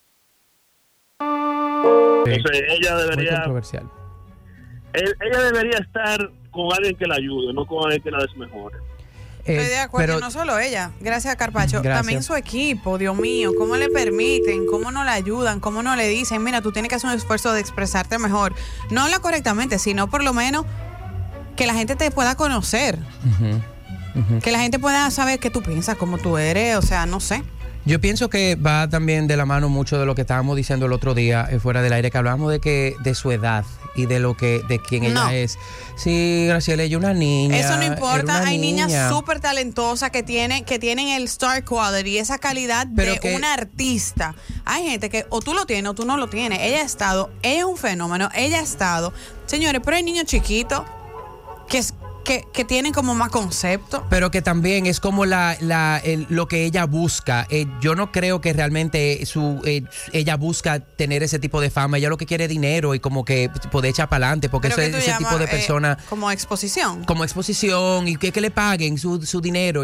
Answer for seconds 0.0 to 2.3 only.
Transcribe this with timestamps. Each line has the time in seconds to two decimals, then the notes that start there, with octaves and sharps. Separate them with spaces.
1.20 D4
1.84 A#3 C#5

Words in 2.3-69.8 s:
Entonces ella Muy debería, controversial. él- ella debería estar con alguien que la ayude, no con alguien que la desmejore. Eh, estoy de acuerdo. pero no solo ella. Gracias a Carpacho. Gracias. También su equipo, Dios mío. ¿Cómo le permiten? ¿Cómo no le ayudan? ¿Cómo no le dicen? Mira, tú tienes que hacer un esfuerzo de expresarte mejor. No habla correctamente, sino por lo menos que la gente te pueda conocer. Que la gente pueda saber qué tú piensas, cómo tú eres, o sea, no sé. Yo pienso que va también de la mano mucho de lo que estábamos diciendo el otro día eh, fuera del aire, que hablábamos de que de su edad y de lo que de quién No. ella es. Sí, Graciela, ella es una niña. Eso no importa, hay niña. niñas súper talentosas que tienen, que tienen el star quality, esa calidad Pero de que- una artista. Hay gente que o tú lo tienes o tú no lo tienes. Ella ha estado, ella es un fenómeno, ella ha estado. Señores, pero hay niños chiquitos que, es- que, que tienen como más concepto. Pero que también es como la, la, el- lo que ella busca. Eh, yo no creo que realmente su, eh, ella busca tener ese tipo de fama. Ella lo que quiere es dinero y como que poder echar para adelante, porque eso es ese tipo de eh, persona como exposición. como exposición y que, que le paguen su, su dinero.